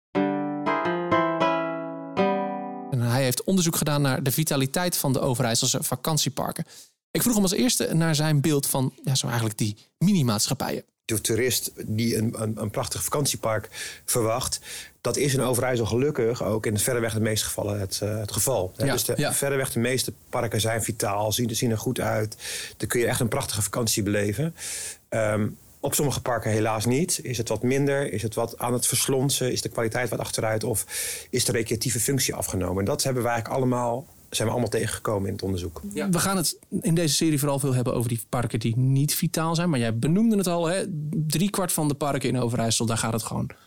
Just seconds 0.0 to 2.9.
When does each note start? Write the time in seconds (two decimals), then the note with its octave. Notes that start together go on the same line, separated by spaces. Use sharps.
0.15 D3 G3
0.66 E4 G#4 A#4 C5
0.85 F3
1.11 E3 E4 C5
1.40 C#4 E4 B4
2.17 G3 B3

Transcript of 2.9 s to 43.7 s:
En hij heeft onderzoek gedaan naar de vitaliteit van de Overijsselse vakantieparken. Ik vroeg hem als eerste naar zijn beeld van ja, zo eigenlijk die mini-maatschappijen de toerist die een, een, een, prachtig vakantiepark verwacht. Dat is in Overijssel gelukkig ook in verreweg de meeste gevallen het, uh, het geval. Ja, dus de, ja. verreweg de meeste parken zijn vitaal, zien, zien er goed uit. Dan kun je echt een prachtige vakantie beleven. Um, op sommige parken helaas niet. Is het wat minder? Is het wat aan het verslonsen? Is de kwaliteit wat achteruit? Of is de recreatieve functie afgenomen? En dat hebben we eigenlijk allemaal zijn we allemaal tegengekomen in het onderzoek. Ja, we gaan het in deze serie vooral veel hebben over die parken die niet vitaal zijn. Maar jij benoemde het al, hè? drie kwart van de parken in Overijssel, daar gaat het gewoon